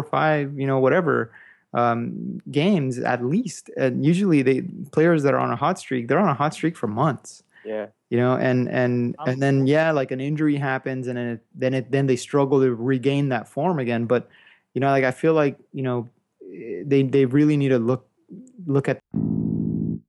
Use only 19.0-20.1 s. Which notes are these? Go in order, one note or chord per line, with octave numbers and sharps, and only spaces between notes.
E1 A1